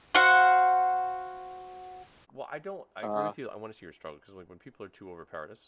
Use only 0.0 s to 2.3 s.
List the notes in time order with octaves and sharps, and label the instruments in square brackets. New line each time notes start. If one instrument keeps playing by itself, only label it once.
[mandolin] F#4 C5 F5 F#5